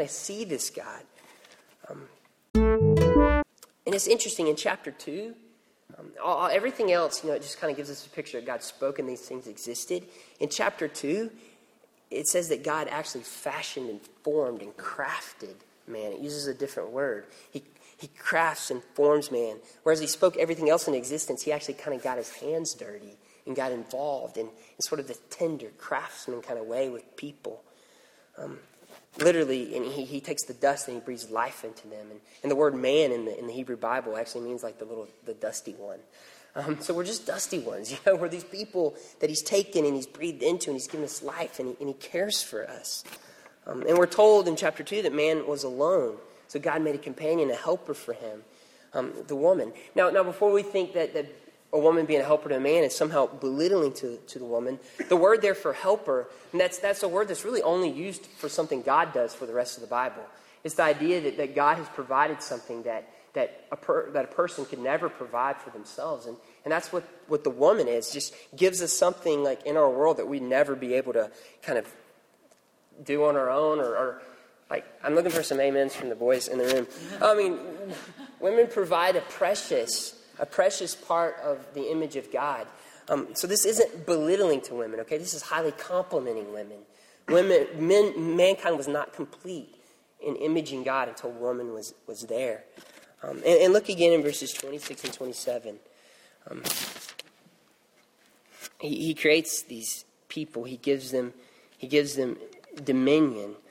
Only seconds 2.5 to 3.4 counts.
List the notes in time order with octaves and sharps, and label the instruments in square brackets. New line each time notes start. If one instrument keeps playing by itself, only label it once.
[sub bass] A#1 [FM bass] A3 [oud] A4
[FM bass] G#2 [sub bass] D#3
[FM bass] F2 [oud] E4 B4
[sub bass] A1 [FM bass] D4
[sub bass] B1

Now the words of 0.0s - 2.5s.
of see this God. Um,